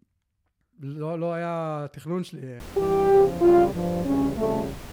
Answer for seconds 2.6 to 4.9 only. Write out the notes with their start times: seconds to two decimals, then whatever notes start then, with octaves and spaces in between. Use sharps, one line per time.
2.77 G2 E3 G3 G4
3.09 E2 C#3 F3
3.41 F2 C#3 G3 F4
3.73 G2 F3
4.05 D2 C#3 E3 G3 C#4
4.37 F2 C#3 G3 A3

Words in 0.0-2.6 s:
לא, לא היה תכנון שלי,